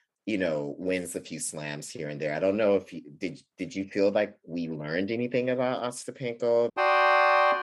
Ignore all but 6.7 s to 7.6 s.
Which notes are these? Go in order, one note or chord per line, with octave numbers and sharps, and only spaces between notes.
F#4 D5 G5 A5 C6 D#6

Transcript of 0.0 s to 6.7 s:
you know, wins a few slams here and there. I don't know if you did did you feel like we learned anything about Ostapenko